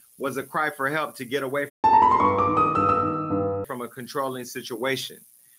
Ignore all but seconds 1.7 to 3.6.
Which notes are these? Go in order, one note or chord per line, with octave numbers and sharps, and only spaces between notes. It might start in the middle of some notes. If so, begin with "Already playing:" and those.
A5
A#5
B5
C6
G2 C#6
D6
D#3
D#6
G2 E6
E6
D#3
G2